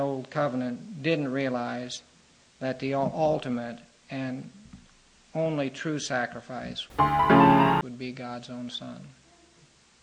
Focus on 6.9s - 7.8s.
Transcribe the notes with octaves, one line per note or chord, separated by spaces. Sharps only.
D2 C6
B5
C#3 F3 A3 C#4
A5
A#5